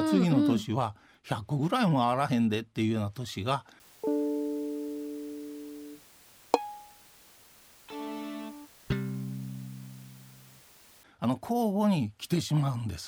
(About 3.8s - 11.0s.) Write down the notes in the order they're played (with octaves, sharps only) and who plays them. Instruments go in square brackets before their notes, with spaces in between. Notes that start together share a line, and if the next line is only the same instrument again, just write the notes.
[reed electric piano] D4 A4
[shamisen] G#5
[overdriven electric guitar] A3 A4 [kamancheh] D4
[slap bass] C3 G3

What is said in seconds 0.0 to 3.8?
ら次の年は100個ぐらいもあらへんでっていうような年が